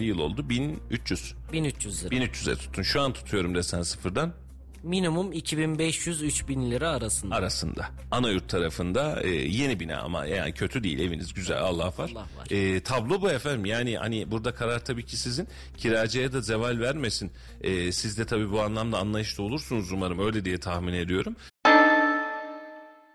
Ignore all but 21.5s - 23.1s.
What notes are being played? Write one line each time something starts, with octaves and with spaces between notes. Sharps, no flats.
D4 D#4 A4